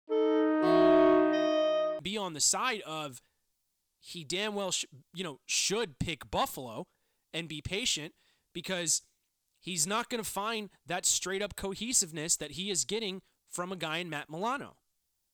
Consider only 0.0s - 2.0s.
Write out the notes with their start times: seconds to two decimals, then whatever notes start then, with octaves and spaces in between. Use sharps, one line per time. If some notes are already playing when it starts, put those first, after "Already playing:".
0.10 D#4 A4
0.62 E3 F#4
1.32 D#5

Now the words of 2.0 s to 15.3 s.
be on the side of he damn well, sh- you know, should pick Buffalo and be patient because he's not going to find that straight up cohesiveness that he is getting from a guy in Matt Milano.